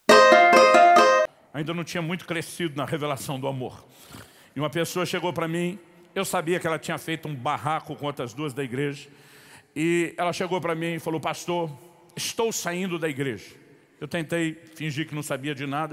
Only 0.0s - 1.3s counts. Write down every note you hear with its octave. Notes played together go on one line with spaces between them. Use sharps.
C5 D#5
F4
C5 D#5
F4
C5 D#5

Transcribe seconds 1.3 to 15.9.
Ainda não tinha muito crescido na revelação do amor. E uma pessoa chegou para mim, eu sabia que ela tinha feito um barraco com outras duas da igreja. E ela chegou para mim e falou, pastor, estou saindo da igreja. Eu tentei fingir que não sabia de nada.